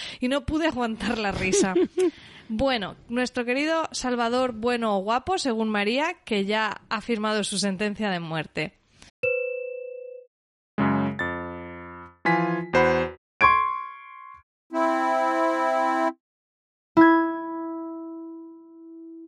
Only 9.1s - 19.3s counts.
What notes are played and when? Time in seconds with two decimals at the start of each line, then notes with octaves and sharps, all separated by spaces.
9.23 B4 C5 E7
10.78 F#2 C#3 G#3
11.19 F2 A6
12.25 E3 F3 F4 G#5 B6
12.73 E2 F#4 C5 F#5 B5
13.41 C6 C#6 G#6 D7
14.73 C4 E4
16.97 E4 G#6